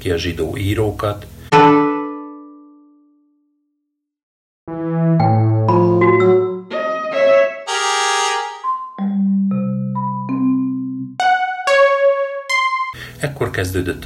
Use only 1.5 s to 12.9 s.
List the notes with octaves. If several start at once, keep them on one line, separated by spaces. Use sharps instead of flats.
D4 A4 B4
E3
A2 G5
F3 B5
F#4
F#3 E6
D#5
C#5 E5
G4 G#4 A#4
C6
G3
C3
B5
C4
F#5
C#5
C6